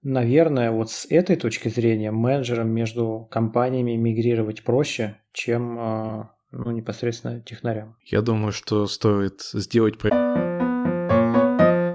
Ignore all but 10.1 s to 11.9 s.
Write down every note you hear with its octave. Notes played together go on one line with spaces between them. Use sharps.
B3 D5
F3
B3
F3
A#2 C#5
B3 C#5
F3 D#5